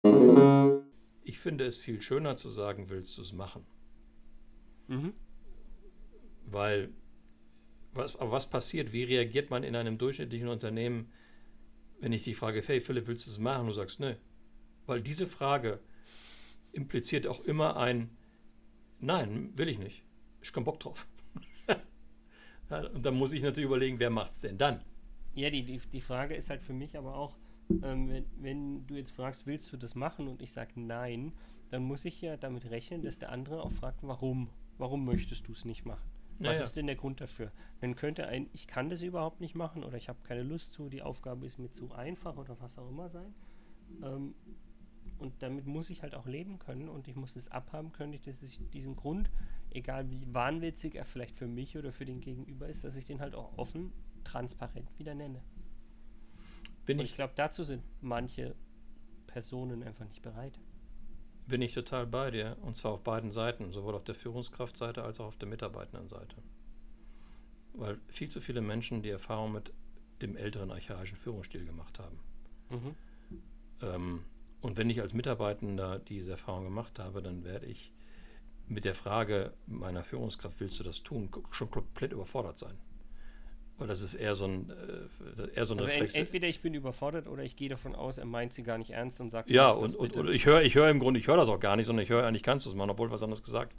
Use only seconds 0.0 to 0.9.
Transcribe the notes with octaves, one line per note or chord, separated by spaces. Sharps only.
G#2
C#3
B2
F2
C#3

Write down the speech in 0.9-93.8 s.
ich finde es viel schöner zu sagen, willst du es machen? Mhm. Weil, was, aber was passiert? Wie reagiert man in einem durchschnittlichen Unternehmen, wenn ich die Frage, hey Philipp, willst du es machen? Du sagst, nö. Weil diese Frage impliziert auch immer ein Nein, will ich nicht. Ich keinen Bock drauf. und dann muss ich natürlich überlegen, wer macht es denn dann? Ja, die, die, die Frage ist halt für mich aber auch, ähm, wenn, wenn du jetzt fragst, willst du das machen und ich sage nein, dann muss ich ja damit rechnen, dass der andere auch fragt, warum? Warum möchtest du es nicht machen? Was Naja. ist denn der Grund dafür? Dann könnte ein, ich kann das überhaupt nicht machen oder ich habe keine Lust zu, die Aufgabe ist mir zu einfach oder was auch immer sein. Ähm, und damit muss ich halt auch leben können und ich muss es abhaben können, dass ich diesen Grund, egal wie wahnwitzig er vielleicht für mich oder für den Gegenüber ist, dass ich den halt auch offen, transparent wieder nenne. Bin Und ich ich, glaube, dazu sind manche Personen einfach nicht bereit. Bin ich total bei dir. Und zwar auf beiden Seiten, sowohl auf der Führungskraftseite als auch auf der Mitarbeitendenseite. Weil viel zu viele Menschen die Erfahrung mit dem älteren archaischen Führungsstil gemacht haben. Mhm. Ähm, und wenn ich als Mitarbeitender diese Erfahrung gemacht habe, dann werde ich mit der Frage meiner Führungskraft, willst du das tun, schon komplett überfordert sein. Weil das ist eher so ein, äh, eher so ein Also Reflex. entweder ich bin überfordert oder ich gehe davon aus, er meint sie gar nicht ernst und sagt ja, und, und, und ich höre ich höre im Grunde, ich höre das auch gar nicht, sondern ich höre eigentlich, kannst du es machen, obwohl was anderes gesagt